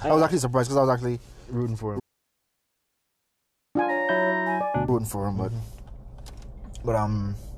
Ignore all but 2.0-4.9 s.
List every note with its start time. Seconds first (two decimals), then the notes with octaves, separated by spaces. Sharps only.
3.75 D4 F4 G#5
3.89 C#5 A#5
4.09 F#3 E4 G6
4.46 G#5
4.61 D5
4.74 D2 B2 D4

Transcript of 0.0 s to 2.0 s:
I was actually surprised because I was actually Rooting for him.